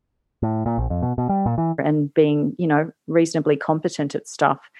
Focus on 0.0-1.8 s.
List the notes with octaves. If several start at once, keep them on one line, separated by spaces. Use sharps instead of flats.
A2
A#2
A#1
F2
B2
B2
G3
A#2
E3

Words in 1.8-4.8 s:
and being you know reasonably competent at stuff.